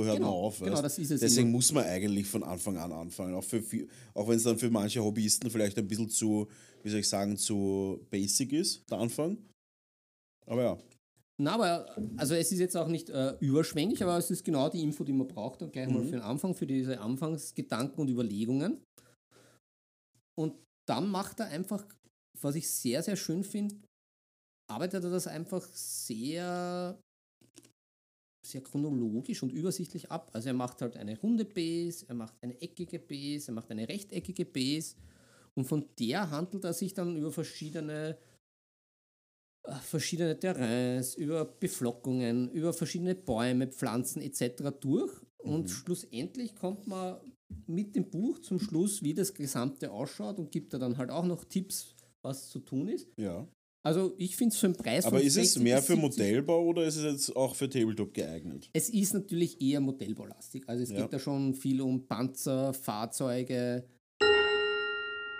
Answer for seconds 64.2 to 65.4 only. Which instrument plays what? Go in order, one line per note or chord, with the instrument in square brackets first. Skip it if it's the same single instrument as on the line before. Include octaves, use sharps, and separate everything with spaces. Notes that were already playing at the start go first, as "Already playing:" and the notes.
[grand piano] G#4 [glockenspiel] F6 A#6 F7